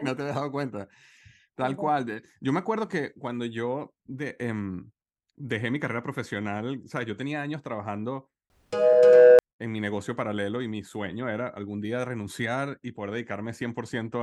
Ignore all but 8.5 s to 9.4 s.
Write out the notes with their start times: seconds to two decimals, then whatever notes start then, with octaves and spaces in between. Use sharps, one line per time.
8.72 G#3 B4
8.93 B4
9.03 G#3
9.13 F#3 B4